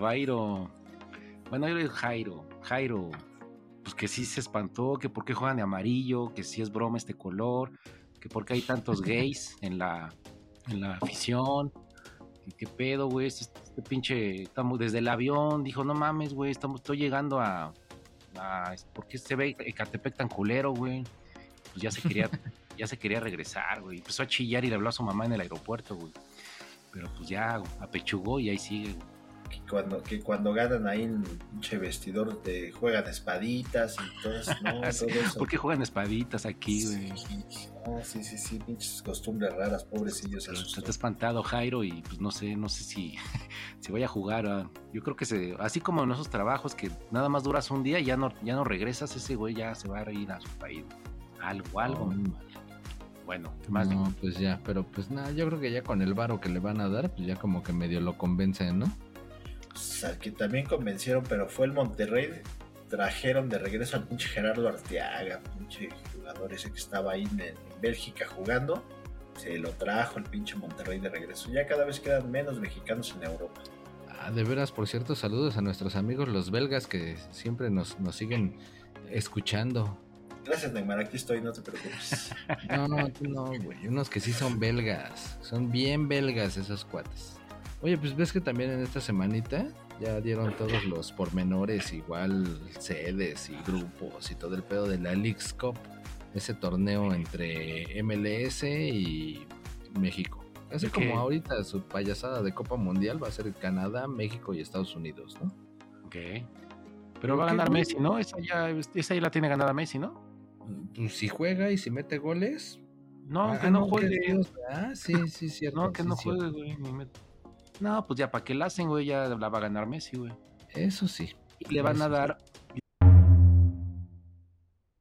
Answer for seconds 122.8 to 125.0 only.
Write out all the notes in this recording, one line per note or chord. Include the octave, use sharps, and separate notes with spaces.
F#2
F2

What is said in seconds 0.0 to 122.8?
Jairo. Bueno, el Jairo. Jairo. Pues que sí se espantó, que por qué juegan de amarillo, que sí es broma este color, que por qué hay tantos gays en la, en la afición. que qué pedo, güey. Este, este pinche. Estamos desde el avión. Dijo, no mames, güey. Estamos, estoy llegando a. a ¿Por qué se ve Ecatepec tan culero, güey? Pues ya se quería, ya se quería regresar, güey. Empezó a chillar y le habló a su mamá en el aeropuerto, güey. Pero pues ya apechugó y ahí sigue, güey. Que cuando, que cuando ganan ahí en el pinche vestidor te juegan espaditas y todo eso. No, todo eso. ¿Por qué juegan espaditas aquí, güey? Sí, no, sí, sí, sí, pinches costumbres raras, pobrecillos. Está espantado Jairo y pues no sé, no sé si, si vaya a jugar. ah. Yo creo que se, así como en esos trabajos que nada más duras un día y ya no, ya no regresas, ese güey ya se va a ir a su país. Algo, algo. No, Bueno, más no, pues ya, pero pues nada, yo creo que ya con el varo que le van a dar, pues ya como que medio lo convencen, ¿no? Pues, al que también convencieron, pero fue el Monterrey. Trajeron de regreso al pinche Gerardo Arteaga, pinche jugador ese que estaba ahí en, en Bélgica jugando. Se lo trajo el pinche Monterrey de regreso. Ya cada vez quedan menos mexicanos en Europa. Ah, de veras, por cierto, saludos a nuestros amigos los belgas que siempre nos, nos siguen escuchando. Gracias, Neymar. Aquí estoy, no te preocupes. No, tú no, güey. Unos que sí son belgas. Son bien belgas esos cuates. Oye, pues ves que también en esta semanita ya dieron todos los pormenores, igual sedes y grupos y todo el pedo de la Leagues Cup, ese torneo entre MLS y México. Así ¿De como ahorita su payasada de Copa Mundial va a ser Canadá, México y Estados Unidos, ¿no? Ok. Pero va a ¿Qué ganar? Messi, ¿no? Esa ya, esa ya la tiene ganada Messi, ¿no? Pues si juega y si mete goles. No, ah, que no que juegue. Dios, Ah, sí, sí, cierto. No, que sí, no cierto. juegue, güey. ni met- No, pues ya para qué la hacen, güey, ya la va a ganar Messi, güey. Eso sí. Y le van a dar, y